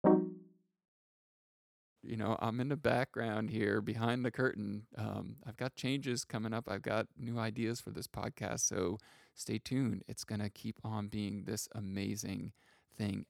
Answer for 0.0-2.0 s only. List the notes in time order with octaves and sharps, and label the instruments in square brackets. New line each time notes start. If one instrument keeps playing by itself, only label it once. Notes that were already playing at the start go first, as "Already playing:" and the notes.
[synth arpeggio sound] F3 G3 C4 D#4 F#4